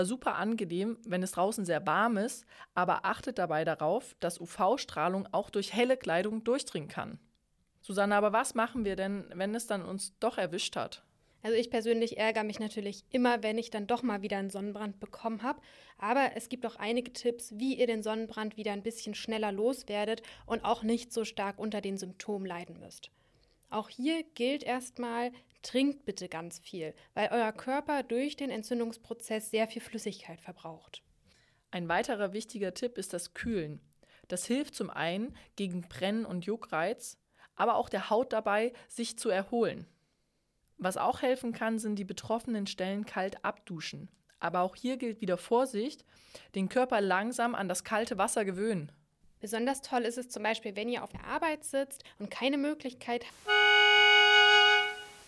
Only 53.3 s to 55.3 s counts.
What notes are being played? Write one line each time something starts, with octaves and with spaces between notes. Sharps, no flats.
G#4 F#5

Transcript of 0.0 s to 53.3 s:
super angenehm, wenn es draußen sehr warm ist, aber achtet dabei darauf, dass UV-Strahlung auch durch helle Kleidung durchdringen kann. Susanne, aber was machen wir denn, wenn es dann uns doch erwischt hat? Also ich persönlich ärgere mich natürlich immer, wenn ich dann doch mal wieder einen Sonnenbrand bekommen habe. Aber es gibt auch einige Tipps, wie ihr den Sonnenbrand wieder ein bisschen schneller loswerdet und auch nicht so stark unter den Symptomen leiden müsst. Auch hier gilt erstmal, trinkt bitte ganz viel, weil euer Körper durch den Entzündungsprozess sehr viel Flüssigkeit verbraucht. Ein weiterer wichtiger Tipp ist das Kühlen. Das hilft zum einen gegen Brennen und Juckreiz, aber auch der Haut dabei, sich zu erholen. Was auch helfen kann, sind die betroffenen Stellen kalt abduschen. Aber auch hier gilt wieder Vorsicht, den Körper langsam an das kalte Wasser gewöhnen. Besonders toll ist es zum Beispiel, wenn ihr auf der Arbeit sitzt und keine Möglichkeit